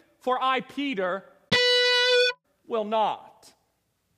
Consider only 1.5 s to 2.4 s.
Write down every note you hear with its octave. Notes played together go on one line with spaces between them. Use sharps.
B4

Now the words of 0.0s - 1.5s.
for I, Peter,